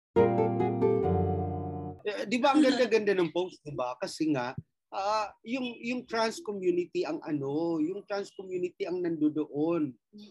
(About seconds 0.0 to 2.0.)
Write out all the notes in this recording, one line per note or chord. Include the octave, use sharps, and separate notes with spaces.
A#2 G3 C4 F4 G#4 A#4
G4 A4
F#4 G#4
G4 A4
F#2 D3 F3